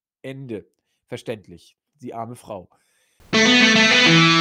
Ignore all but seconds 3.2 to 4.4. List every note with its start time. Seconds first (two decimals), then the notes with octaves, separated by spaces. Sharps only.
3.34 A3
3.45 B3
3.60 A3
3.75 A3
3.91 B3
4.06 E3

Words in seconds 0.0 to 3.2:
Ende. Verständlich. Die arme Frau.